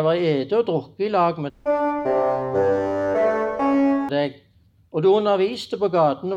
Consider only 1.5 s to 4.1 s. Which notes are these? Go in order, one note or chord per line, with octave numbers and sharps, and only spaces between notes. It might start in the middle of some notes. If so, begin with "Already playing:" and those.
D4
C3
G2
A3
C#4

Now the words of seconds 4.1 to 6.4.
deg', og du underviste på gatene